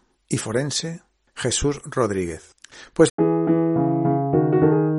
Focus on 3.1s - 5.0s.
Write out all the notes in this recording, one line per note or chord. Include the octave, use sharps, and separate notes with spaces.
E3 G#4
E3
C#3
C#3
D#3 F#4
F#4
D#3 A4
G#4